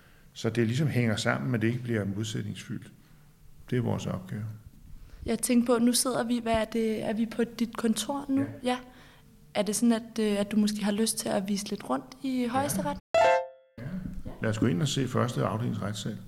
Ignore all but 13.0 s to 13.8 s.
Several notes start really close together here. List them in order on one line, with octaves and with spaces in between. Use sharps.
E5 F5 A5 C5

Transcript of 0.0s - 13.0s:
så det ligesom hænger sammen, men det ikke bliver modsætningsfyldt. Det er vores opgave. Jeg tænker på, nu sidder vi, hvad er det, er vi på dit kontor nu? Ja. ja. Er det sådan, at, øh, at du måske har lyst til at vise lidt rundt i højesteret?